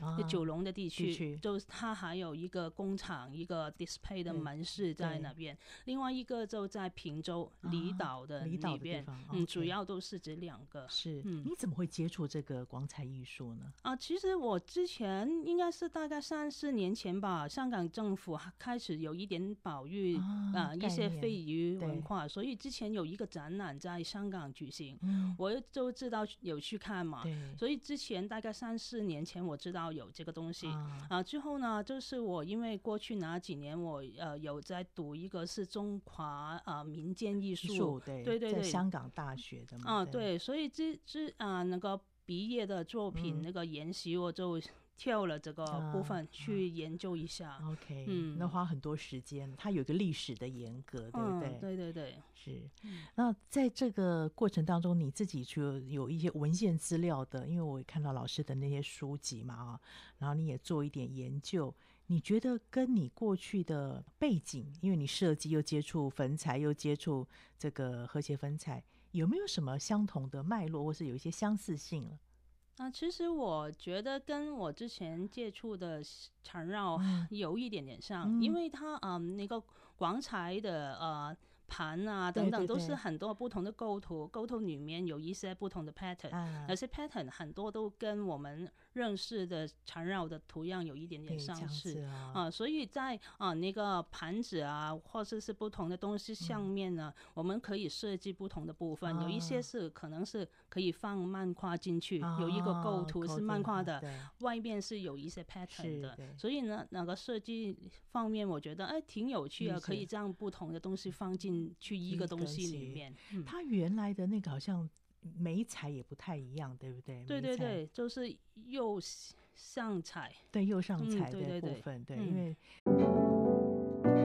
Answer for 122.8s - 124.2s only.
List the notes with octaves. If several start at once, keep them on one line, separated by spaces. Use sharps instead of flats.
F#2 C#3 F#3 G3 B3
A3 C#4
A3 C#4
A3
G3 B3
B2 F#3 B3 D4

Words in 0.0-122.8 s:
九龙的地区，就是它还有一个工厂，一个 display 的门市在那边。另外一个就在平洲离岛的那边，嗯，主要都是这两个。是，你怎么会接触这个广彩艺术呢？啊，其实我。之前应该是大概三四年前吧，香港政府开始有一点保育啊、呃、一些非遗文化，所以之前有一个展览在香港举行，嗯、我就知道有去看嘛。所以之前大概三四年前我知道有这个东西啊、呃。之后呢，就是我因为过去哪几年我呃有在读一个是中华啊、呃、民间艺术，对对对，在香港大学的嘛。啊，对，所以这这啊那个。毕业的作品那个研习，我就跳了这个部分去研究一下。OK，嗯，那花很多时间，它有一个历史的严格，对不对？对对对，是。那在这个过程当中，你自己就有一些文献资料的，因为我看到老师的那些书籍嘛啊，然后你也做一点研究，你觉得跟你过去的背景，因为你设计又接触粉彩，又接触这个和谐粉彩。有没有什么相同的脉络，或是有一些相似性了？啊，其实我觉得跟我之前接触的缠绕有一点点像，嗯、因为它嗯那个广彩的呃。盘啊，等等都是很多不同的构图，构图里面有一些不同的 pattern，有些 pattern 很多都跟我们认识的缠绕的图样有一点点相似。啊，所以在啊那个盘子啊，或者是不同的东西上面呢，我们可以设计不同的部分，有一些是可能是可以放漫画进去，有一个构图是漫画的，外面是有一些 pattern 的，所以呢，那个设计方面我觉得哎挺有趣啊，可以这样不同的东西放进。去一个东西里面，它原来的那个好像媒材也不太一样，对不对？对对对，就是釉上彩，对釉上彩的部分，对，因为